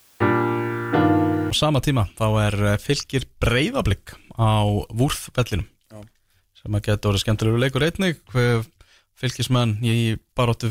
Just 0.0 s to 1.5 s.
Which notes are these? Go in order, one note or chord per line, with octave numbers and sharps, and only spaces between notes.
A#2 G3 D4
G2 D#3 A#3 D4 F4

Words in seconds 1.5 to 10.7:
sama tíma þá er uh, fylgir breyðablík á vúrþvellinum Já. sem að geta orðið skemmtilegu leikur einnig fylgismenn í barátu